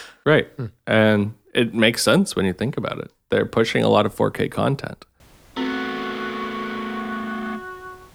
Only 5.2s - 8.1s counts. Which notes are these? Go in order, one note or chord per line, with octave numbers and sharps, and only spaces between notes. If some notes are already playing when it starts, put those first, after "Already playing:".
A3 B3 C4 F#4